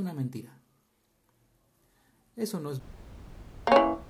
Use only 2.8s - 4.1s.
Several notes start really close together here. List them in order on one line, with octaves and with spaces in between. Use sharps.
A#3 C#4 E3